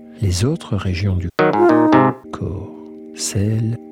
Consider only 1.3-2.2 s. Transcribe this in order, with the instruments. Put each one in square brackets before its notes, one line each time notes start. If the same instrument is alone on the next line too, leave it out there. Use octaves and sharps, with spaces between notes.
[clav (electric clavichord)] D#3 F#3
[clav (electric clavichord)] G#2 [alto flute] F4
[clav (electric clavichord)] A#2 [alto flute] D#4
[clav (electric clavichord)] G#2 C3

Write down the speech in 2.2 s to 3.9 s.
corps celle